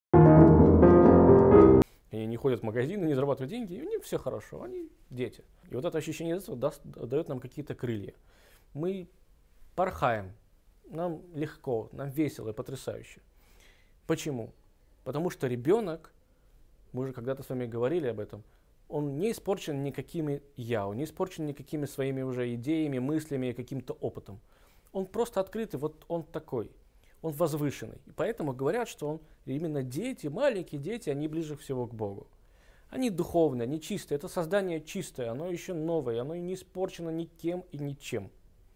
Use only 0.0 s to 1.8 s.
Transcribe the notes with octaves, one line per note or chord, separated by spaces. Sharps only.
D#2 F4
D#4
E1 E4
F1
F3
F1
C3
C2 G#4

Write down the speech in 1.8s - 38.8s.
Они не ходят в магазины, не зарабатывают деньги, и у них все хорошо, они дети. И вот это ощущение детства даст, дает нам какие-то крылья. Мы порхаем, нам легко, нам весело и потрясающе. Почему? Потому что ребенок, мы уже когда-то с вами говорили об этом, он не испорчен никакими я, он не испорчен никакими своими уже идеями, мыслями, каким-то опытом. Он просто открытый, вот он такой, он возвышенный. И поэтому говорят, что он именно дети, маленькие дети, они ближе всего к Богу. Они духовные, они чистые. Это создание чистое, оно еще новое, оно не испорчено никем и ничем.